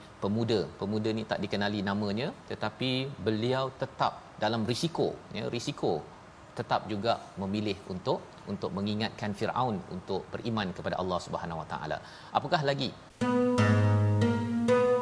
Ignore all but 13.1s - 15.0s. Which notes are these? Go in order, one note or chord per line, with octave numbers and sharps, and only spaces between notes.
B3
G#2
A#3
B3